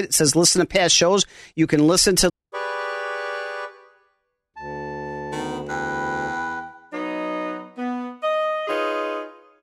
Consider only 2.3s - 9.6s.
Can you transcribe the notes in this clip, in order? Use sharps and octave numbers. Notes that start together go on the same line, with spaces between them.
G4 G#4 B4 D5 B5 C#6
D2 A5
D#3 B3
E2 B4 G5
F#3 B3 D#4
B3
D#5
D#4 F4 G#4 B4 C#5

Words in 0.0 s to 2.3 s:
It says listen to past shows. You can listen to